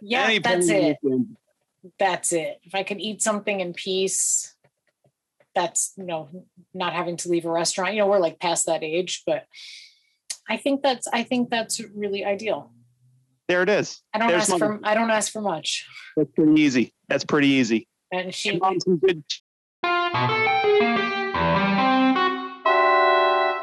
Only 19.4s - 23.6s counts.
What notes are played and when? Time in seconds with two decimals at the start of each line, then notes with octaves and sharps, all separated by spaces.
19.84 F4
20.14 B2
20.29 A4
20.47 G5
20.64 G#4
20.80 A#3
20.96 G4
21.34 E2
21.56 G3
21.78 C4
22.16 F#4
22.66 D4 F#4 G4 E5 C6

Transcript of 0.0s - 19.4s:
Yeah, any that's it. that's it if i could eat something in peace that's you know not having to leave a restaurant you know we're like past that age but i think that's i think that's really ideal There it is. i don't There's ask for i don't ask for much That's pretty easy. That's pretty easy. and she Give mom some good.